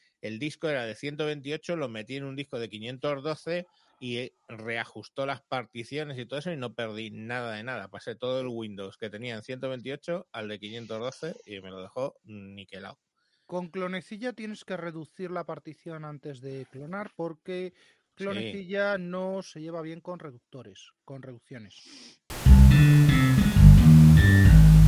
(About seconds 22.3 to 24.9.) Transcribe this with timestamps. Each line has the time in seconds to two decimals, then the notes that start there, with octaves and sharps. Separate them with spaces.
22.46 C2
22.70 D3
23.08 C3
23.38 G#3
23.56 G1
23.77 D#2
24.16 G2
24.45 G#1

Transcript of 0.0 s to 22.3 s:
el disco era de 128, lo metí en un disco de 512 y reajustó las particiones y todo eso y no perdí nada de nada. Pasé todo el Windows que tenía en 128 al de 512 y me lo dejó niquelado. Con clonecilla tienes que reducir la partición antes de clonar porque Clonecilla no se lleva bien con reductores, con reducciones.